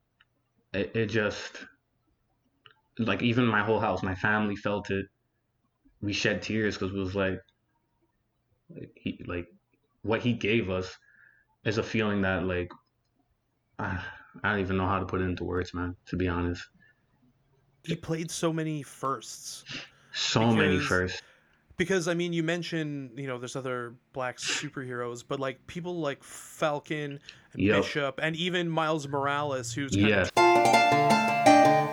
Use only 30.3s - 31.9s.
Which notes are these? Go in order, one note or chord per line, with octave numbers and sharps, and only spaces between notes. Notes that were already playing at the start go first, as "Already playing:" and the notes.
F4 F5 A5
D4
G5
D4 F5 A5
D3
A3 F5 A5
D3
D4 D#5 G5
D3